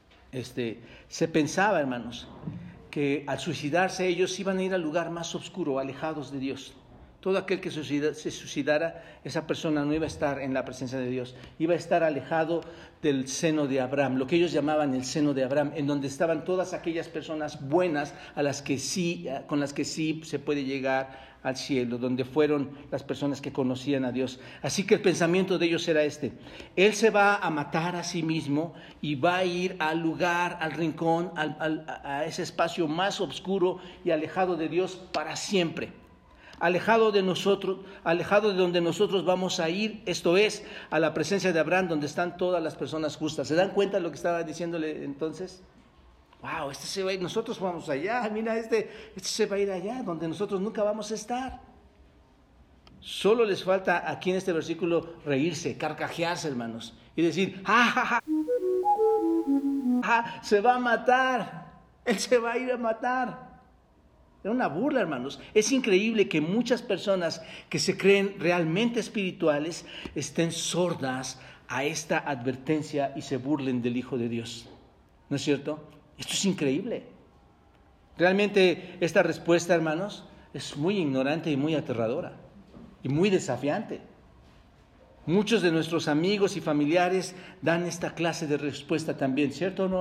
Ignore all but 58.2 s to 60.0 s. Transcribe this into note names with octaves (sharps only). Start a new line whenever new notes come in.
D#4
B4
F#4
G#5
A4
E4
C#4
C#4
B3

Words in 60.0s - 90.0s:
ja, se va a matar, él se va a ir a matar. Era una burla, hermanos. Es increíble que muchas personas que se creen realmente espirituales estén sordas a esta advertencia y se burlen del Hijo de Dios. ¿No es cierto? Esto es increíble. Realmente esta respuesta, hermanos, es muy ignorante y muy aterradora y muy desafiante. Muchos de nuestros amigos y familiares dan esta clase de respuesta también, ¿cierto o no,